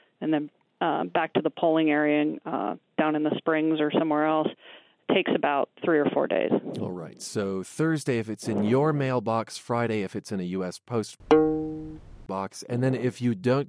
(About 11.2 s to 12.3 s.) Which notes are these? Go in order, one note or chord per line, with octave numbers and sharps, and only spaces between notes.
D#3